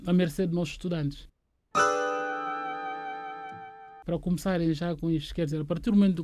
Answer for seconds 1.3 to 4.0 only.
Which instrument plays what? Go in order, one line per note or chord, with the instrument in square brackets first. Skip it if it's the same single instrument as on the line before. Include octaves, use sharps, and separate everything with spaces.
[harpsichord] D4 G#4 B4 [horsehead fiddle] A4 G5 [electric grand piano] D#6 E6 F#6